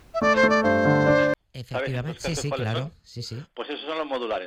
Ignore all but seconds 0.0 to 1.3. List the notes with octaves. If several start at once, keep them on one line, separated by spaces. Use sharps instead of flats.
E5
A3 D5
C5
A3
D5
G2 C5
D3
D4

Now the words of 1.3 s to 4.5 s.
Efectivamente, sí, sí, claro. Sí, sí. Pues esos son los modulares.